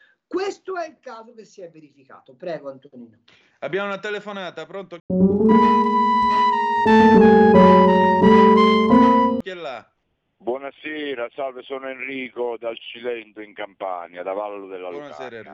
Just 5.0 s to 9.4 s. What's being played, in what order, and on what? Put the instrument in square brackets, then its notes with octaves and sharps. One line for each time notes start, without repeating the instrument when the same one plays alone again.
[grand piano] F#3
G3
G#3
A3
[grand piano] G#3 A#3 [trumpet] B5
[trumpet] B5
A#5
[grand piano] A3 [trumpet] A5
[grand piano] A#3
G3 A3
[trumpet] G#5
[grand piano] F#3 G#3 [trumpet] B5
[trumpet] A#5
[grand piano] G3 A3 [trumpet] B5
[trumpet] C6
[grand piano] A#3 C4 [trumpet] B5